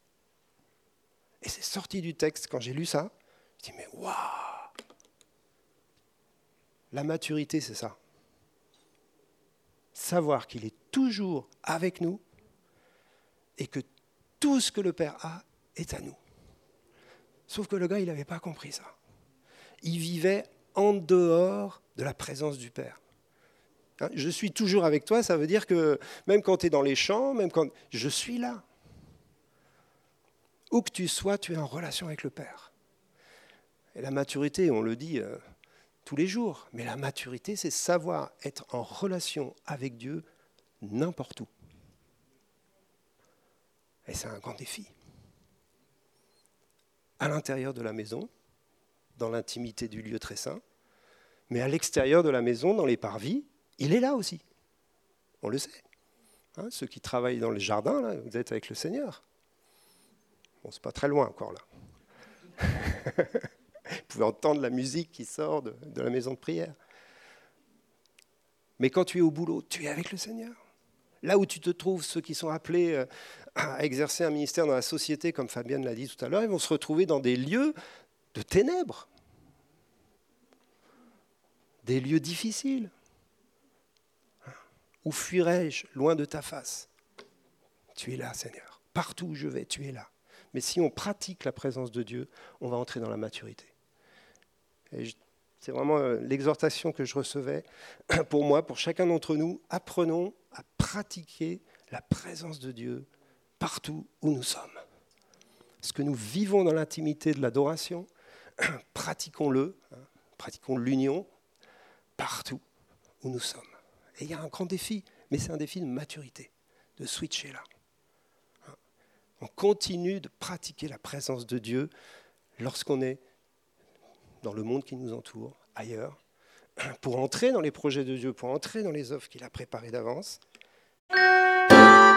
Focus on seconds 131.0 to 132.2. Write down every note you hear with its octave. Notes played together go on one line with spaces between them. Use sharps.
F#4 G6 A#6
A3 C#4 F4 G4 B5 D6 G6 A6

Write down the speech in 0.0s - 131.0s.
Et c'est sorti du texte quand j'ai lu ça. Je dis mais waouh La maturité, c'est ça savoir qu'il est toujours avec nous et que tout ce que le Père a est à nous. Sauf que le gars, il n'avait pas compris ça. Il vivait en dehors de la présence du Père. Hein, je suis toujours avec toi, ça veut dire que même quand tu es dans les champs, même quand je suis là. Où que tu sois, tu es en relation avec le Père. Et la maturité, on le dit, euh, tous les jours. Mais la maturité, c'est savoir être en relation avec Dieu n'importe où. Et c'est un grand défi. À l'intérieur de la maison, dans l'intimité du lieu très saint, mais à l'extérieur de la maison, dans les parvis, il est là aussi. On le sait. Hein, ceux qui travaillent dans le jardin, là, vous êtes avec le Seigneur. Bon, c'est pas très loin encore là. vous pouvez entendre la musique qui sort de, de la maison de prière. Mais quand tu es au boulot, tu es avec le Seigneur. Là où tu te trouves, ceux qui sont appelés euh, à exercer un ministère dans la société, comme Fabienne l'a dit tout à l'heure, ils vont se retrouver dans des lieux de ténèbres, des lieux difficiles. Où fuirais-je loin de ta face? Tu es là, Seigneur. Partout où je vais, tu es là. Mais si on pratique la présence de Dieu, on va entrer dans la maturité. c'est vraiment euh, l'exhortation que je recevais pour moi, pour chacun d'entre nous. Apprenons à pratiquer la présence de Dieu partout où nous sommes. Ce que nous vivons dans l'intimité de l'adoration, pratiquons-le, hein, pratiquons l'union partout où nous sommes. Et il y a un grand défi, mais c'est un défi de maturité, de switcher là. On continue de pratiquer la présence de Dieu lorsqu'on est dans le monde qui nous entoure, ailleurs, pour entrer dans les projets de Dieu, pour entrer dans les offres qu'il a préparées d'avance.